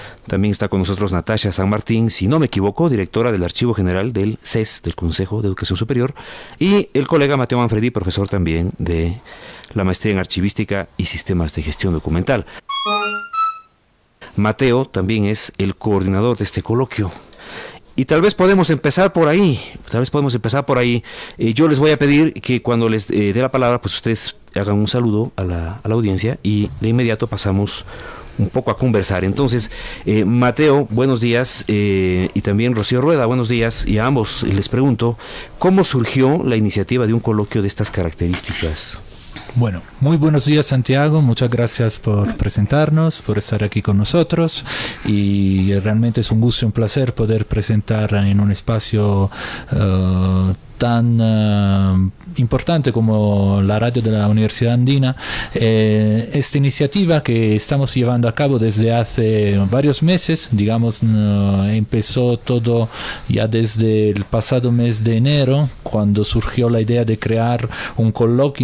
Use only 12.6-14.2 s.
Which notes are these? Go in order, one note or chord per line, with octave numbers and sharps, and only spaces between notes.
C#6
G#3 D#6
F6
E6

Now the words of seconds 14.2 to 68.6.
Mateo también es el coordinador de este coloquio. Y tal vez podemos empezar por ahí, tal vez podemos empezar por ahí. Eh, yo les voy a pedir que cuando les eh, dé la palabra, pues ustedes hagan un saludo a la, a la audiencia y de inmediato pasamos un poco a conversar. Entonces, eh, Mateo, buenos días, eh, y también Rocío Rueda, buenos días, y a ambos les pregunto, ¿cómo surgió la iniciativa de un coloquio de estas características? Bueno, muy buenos días Santiago, muchas gracias por presentarnos, por estar aquí con nosotros. Y realmente es un gusto y un placer poder presentar en un espacio uh, tan uh, importante como la radio de la Universidad Andina, eh, esta iniciativa que estamos llevando a cabo desde hace varios meses, digamos, uh, empezó todo ya desde el pasado mes de enero, cuando surgió la idea de crear un coloquio